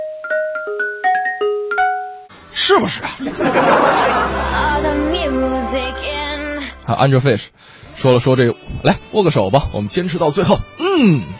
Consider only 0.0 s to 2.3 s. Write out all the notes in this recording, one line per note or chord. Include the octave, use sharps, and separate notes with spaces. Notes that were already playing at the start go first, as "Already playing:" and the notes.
Already playing: D#5
F6
D#5 F#6
F6
G#4
F#6
F#5 A#6
G#6
A#6
G#4
F6
F#5 F#6